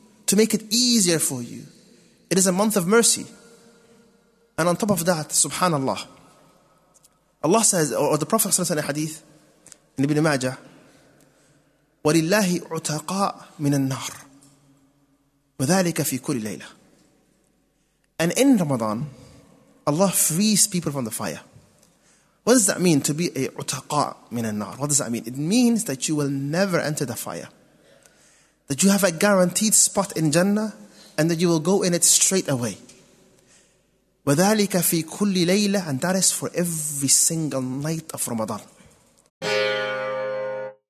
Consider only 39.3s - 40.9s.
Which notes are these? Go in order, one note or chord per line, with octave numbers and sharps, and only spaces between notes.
C3 G#3 C4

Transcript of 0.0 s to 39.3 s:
to make it easier for you. It is a month of mercy. And on top of that, subhanallah, Allah says, or the Prophet says in a hadith, in Ibn Majah, وَلِلَّهِ عُتَقَاء مِنَ النَّارِ وَذَلِكَ فِي كُلِّ لَيْلَةٍ And in Ramadan, Allah frees people from the fire. What does that mean to be a utaqa min al-nar? What does that mean? It means that you will never enter the fire. That you have a guaranteed spot in Jannah and that you will go in it straight away. وَذَلِكَ فِي كُلِّ لَيْلَةٍ And that is for every single night of Ramadan.